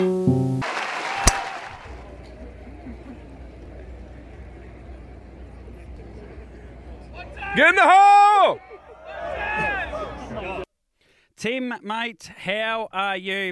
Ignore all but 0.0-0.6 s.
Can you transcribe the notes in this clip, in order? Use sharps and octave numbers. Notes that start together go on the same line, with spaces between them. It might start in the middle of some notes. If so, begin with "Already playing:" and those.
Already playing: F#3
C3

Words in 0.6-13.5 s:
Get in the hole! Tim, mate, how are you?